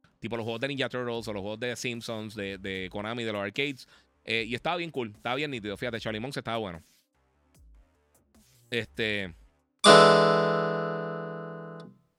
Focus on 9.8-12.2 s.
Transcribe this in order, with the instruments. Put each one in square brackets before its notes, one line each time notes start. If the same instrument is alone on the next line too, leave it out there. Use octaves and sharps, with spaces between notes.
[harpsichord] D3 E3 G#3 D6